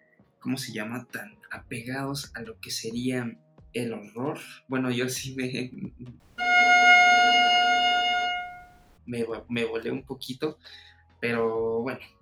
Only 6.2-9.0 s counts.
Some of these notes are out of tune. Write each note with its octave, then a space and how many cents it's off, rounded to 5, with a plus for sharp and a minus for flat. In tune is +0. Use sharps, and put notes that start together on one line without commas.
F5 +45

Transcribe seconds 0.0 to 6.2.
¿cómo se llama? Tan apegados a lo que sería el horror. Bueno, yo sí me,